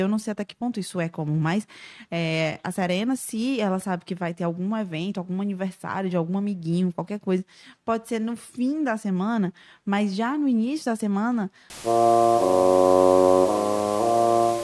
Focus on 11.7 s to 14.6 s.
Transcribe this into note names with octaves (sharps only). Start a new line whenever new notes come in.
A#2
F#2
G#2
A#2